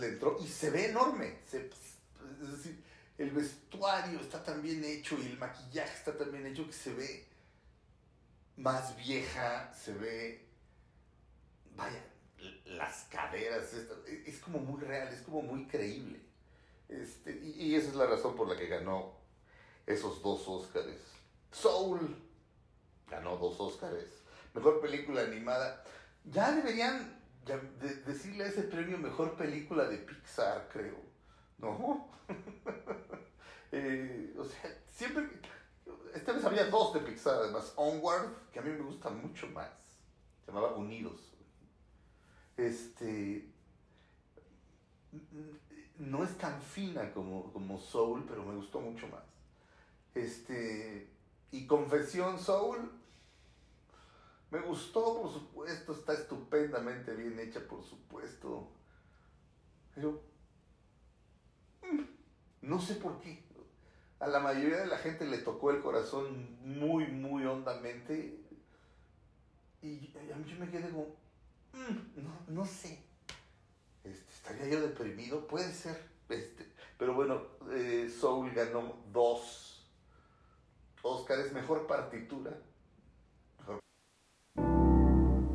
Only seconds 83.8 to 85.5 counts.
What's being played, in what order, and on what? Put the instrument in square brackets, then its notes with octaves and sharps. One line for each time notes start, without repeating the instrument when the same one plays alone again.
[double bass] C2 [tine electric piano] B2 E3 D4